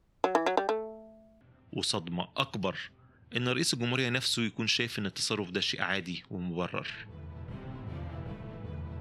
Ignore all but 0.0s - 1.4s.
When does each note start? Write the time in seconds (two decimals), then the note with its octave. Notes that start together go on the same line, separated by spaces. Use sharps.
0.24 F#3
0.35 E3
0.46 F#3
0.57 G3
0.69 A3